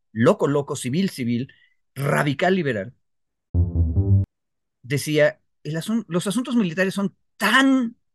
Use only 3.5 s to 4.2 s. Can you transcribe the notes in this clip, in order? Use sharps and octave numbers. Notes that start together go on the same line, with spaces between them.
F2
E2
G2